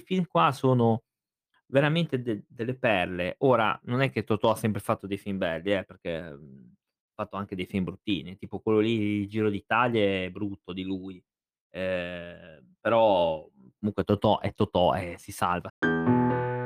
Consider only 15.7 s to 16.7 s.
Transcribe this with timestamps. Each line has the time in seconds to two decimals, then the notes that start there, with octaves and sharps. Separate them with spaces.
15.82 E2 G6
16.06 B2
16.30 B3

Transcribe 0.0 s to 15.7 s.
film qua sono veramente de delle perle. Ora, non è che Totò ha sempre fatto dei film belli eh, perché, mhmm, ha fatto anche dei film bruttini, tipo quello lì, Il Giro d'Italia è brutto di lui, ehm, però comunque Totò è Totò e si salva